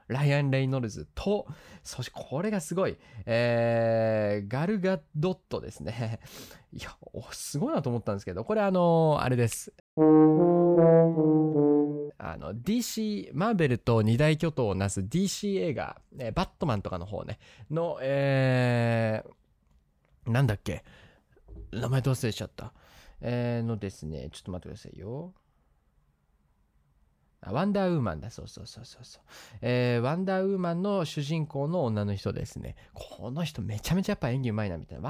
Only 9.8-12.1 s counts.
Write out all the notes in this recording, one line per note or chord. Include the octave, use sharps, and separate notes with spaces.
D#3
F3
E3
D#3
D3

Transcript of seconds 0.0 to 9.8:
ライアン・レイノルズと、そしてこれがすごい、えー、ガルガドットですね。いや、おすごいなと思ったんですけど、これあの、あれです。